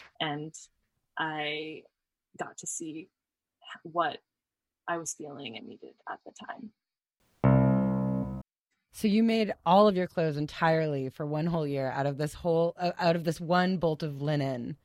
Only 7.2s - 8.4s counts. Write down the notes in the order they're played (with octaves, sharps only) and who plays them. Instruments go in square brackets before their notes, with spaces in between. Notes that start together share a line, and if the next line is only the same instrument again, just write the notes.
[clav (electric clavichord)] C2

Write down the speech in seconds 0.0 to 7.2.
And I got to see what I was feeling and needed at the time.